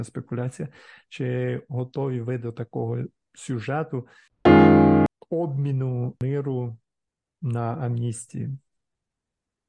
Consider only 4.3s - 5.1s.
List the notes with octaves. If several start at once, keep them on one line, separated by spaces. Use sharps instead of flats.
F#2 D#3 G#3 F4